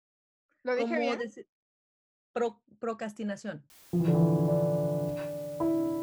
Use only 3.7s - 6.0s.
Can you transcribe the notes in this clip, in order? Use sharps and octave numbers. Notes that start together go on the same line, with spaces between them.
F3
E3
D3
E3
D4
E4